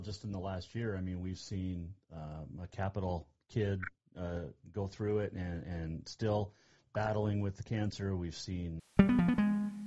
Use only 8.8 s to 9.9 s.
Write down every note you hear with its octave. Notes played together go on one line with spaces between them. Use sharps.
G3
B3
F3
B3
G#3